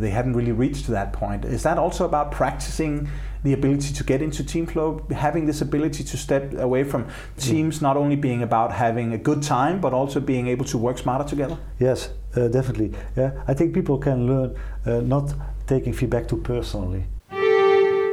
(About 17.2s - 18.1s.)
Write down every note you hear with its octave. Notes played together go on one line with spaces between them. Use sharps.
G4 A4